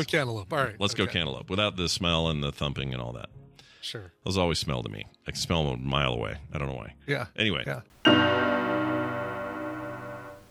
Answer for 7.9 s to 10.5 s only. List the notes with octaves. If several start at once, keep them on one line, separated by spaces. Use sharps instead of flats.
G2 B2 D#4 F6 G6 F7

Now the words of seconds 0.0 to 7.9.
go cantaloupe. All right, Let's go cantaloupe without the smell and the thumping and all that. Sure. Those always smell to me. I can smell them a mile away. I don't know why. Yeah. Anyway, Yeah.